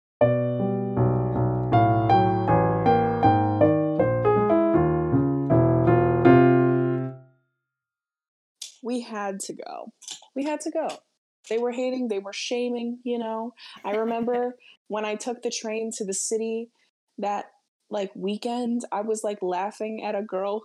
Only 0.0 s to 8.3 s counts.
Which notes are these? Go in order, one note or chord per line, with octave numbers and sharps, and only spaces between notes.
B2 D5
G3
B1
B1
A2 F5
F#3 G5
A1 G#5
A#3 G5
G#2 G5
D#3 D5
A#1 C5
G#4
G#3
E4
D#2 F4
C#3
E1 E4
E1 F4
C3 F4